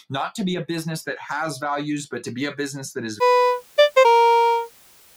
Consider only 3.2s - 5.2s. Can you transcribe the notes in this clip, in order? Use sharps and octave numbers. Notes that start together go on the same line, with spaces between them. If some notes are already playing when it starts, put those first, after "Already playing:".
Already playing: B4
D5
C5
A#4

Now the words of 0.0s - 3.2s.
Not to be a business that has values, but to be a business that is